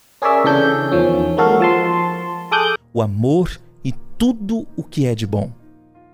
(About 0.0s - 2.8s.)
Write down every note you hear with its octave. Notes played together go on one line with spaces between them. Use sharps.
C#4 G#4 A#4 C#5 D5 E5
C#3 E3 C#4 D4 A4 G6
E2 D#3 F3 C#4
G#3 A#3 F#4 A4 F5
F3 A5 C6
G#4 A4 D6 D#6 F#6 G6